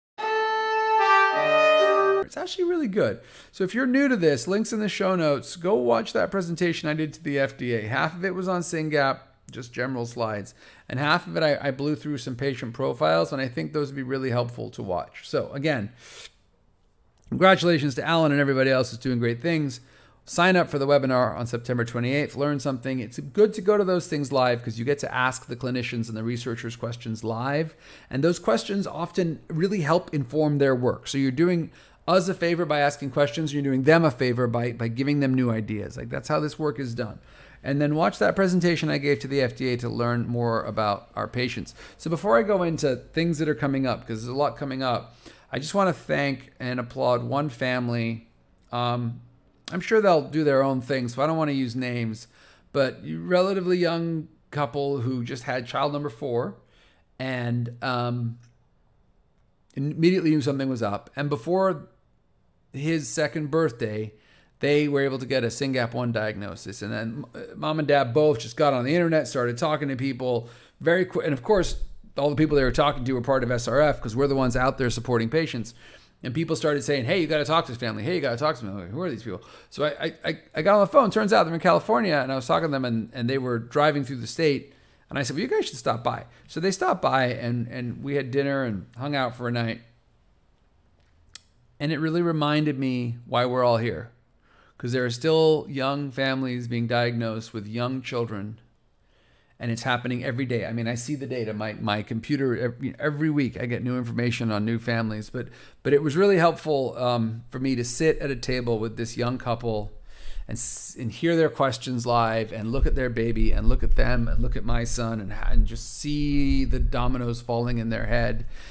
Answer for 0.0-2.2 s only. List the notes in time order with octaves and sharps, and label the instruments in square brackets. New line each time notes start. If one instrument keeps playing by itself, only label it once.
[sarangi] A4
[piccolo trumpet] G4
[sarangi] D3 [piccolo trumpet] D#5
[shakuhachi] G4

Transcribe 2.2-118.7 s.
It's actually really good. So if you're new to this, links in the show notes. Go watch that presentation I did to the FDA. Half of it was on SYNGAP just general slides. And half of it, I, I, blew through some patient profiles, and I think those would be really helpful to watch. So, again, congratulations to Allan and everybody else who's doing great things. Sign up for the webinar on September 28th. Learn something. It's good to go to those things live because you get to ask the clinicians and the researchers questions live. And those questions often really help inform their work. So, you're doing us a favor by asking questions, you're doing them a favor by, by giving them new ideas. Like, that's how this work is done and then watch that presentation I gave to the FDA to learn more about our patients. So before I go into things that are coming up, because there's a lot coming up, I just want to thank and applaud one family. Um, I'm sure they'll do their own thing, so I don't want to use names, but relatively young couple who just had child number four and um, immediately knew something was up. And before his second birthday, they were able to get a SYNGAP1 diagnosis. And then uh, mom and dad both just got on the internet, started talking to people very quick. And of course, all the people they were talking to were part of SRF because we're the ones out there supporting patients. And people started saying, "Hey, you got to talk to this family. Hey, you got to talk to them. Like, Who are these people?" So I, I, I got on the phone. Turns out they're in California, and I was talking to them, and, and they were driving through the state. And I said, "Well, you guys should stop by." So they stopped by, and and we had dinner and hung out for a night. And it really reminded me why we're all here because there are still young families being diagnosed with young children and it's happening every day. I mean, I see the data. My my computer every, week I get new information on new families. But but it was really helpful um, for me to sit at a table with this young couple and and hear their questions live and look at their baby and look at them and look at my son and and just see the dominoes falling in their head.